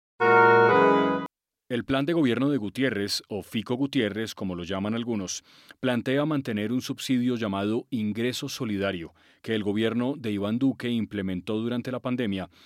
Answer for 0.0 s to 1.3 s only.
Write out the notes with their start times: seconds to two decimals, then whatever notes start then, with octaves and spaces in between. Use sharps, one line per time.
0.21 A#2 G#3 F#4 A#4
0.69 F#2 E3 G#3 G#4 B4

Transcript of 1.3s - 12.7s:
El plan de gobierno de Gutiérrez, o Fico Gutiérrez, como lo llaman algunos, plantea mantener un subsidio llamado ingreso solidario, que el gobierno de Iván Duque implementó durante la pandemia